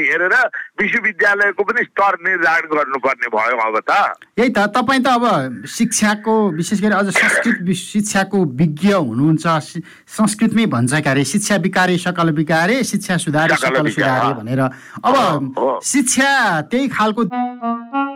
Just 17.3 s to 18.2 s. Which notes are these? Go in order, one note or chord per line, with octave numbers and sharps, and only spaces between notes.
B3
A#3
C#4